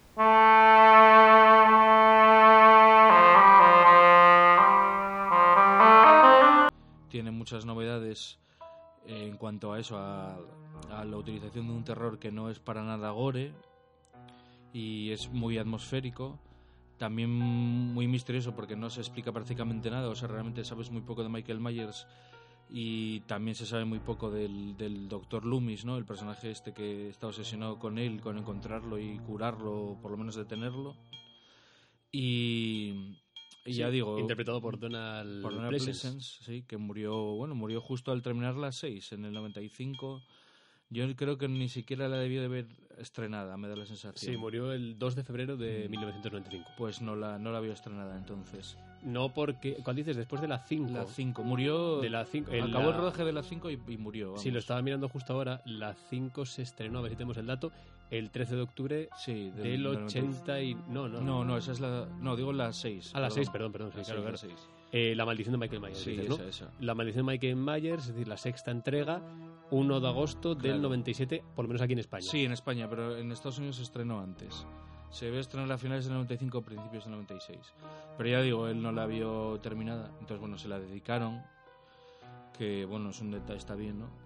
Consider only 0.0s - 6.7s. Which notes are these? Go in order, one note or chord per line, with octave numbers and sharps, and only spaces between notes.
A3
A3
F3
G3
F3
F3
G3
F3
G3
A3
D#4
C4
D4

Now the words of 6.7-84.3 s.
tiene muchas novedades en cuanto a eso, a, a, la utilización de un terror que no es para nada gore y es muy atmosférico. También muy misterioso porque no se explica prácticamente nada, o sea, realmente sabes muy poco de Michael Myers y también se sabe muy poco del, del Dr. Loomis, ¿no? El personaje este que está obsesionado con él, con encontrarlo y curarlo, o por lo menos detenerlo. Y, y sí, ya digo interpretado por Donald, por Donald Pleasence. Pleasence, sí que murió bueno murió justo al terminar las 6 en el 95 yo creo que ni siquiera la debió de ver estrenada me da la sensación sí murió el 2 de febrero de mm. 1995 pues no la no la vio estrenada entonces no porque cuando dices después de la 5 la 5 murió de la 5 acabó la... el rodaje de la 5 y, y, murió vamos. sí lo estaba mirando justo ahora la 5 se estrenó a ver si tenemos el dato el 13 de octubre sí, del, del 80 y no no no no esa es la no digo la 6 a la 6 perdón perdón sí, la claro, claro. 6. Eh, la maldición de Michael Myers sí, dices, esa, ¿no? esa. la maldición de Michael Myers es decir la sexta entrega 1 de agosto claro. del 97 por lo menos aquí en España. Sí en España pero en Estados Unidos se estrenó antes. Se debe estrenar a finales del 95 principios del 96 pero ya digo él no la vio terminada. Entonces bueno se la dedicaron que bueno es un detalle está bien no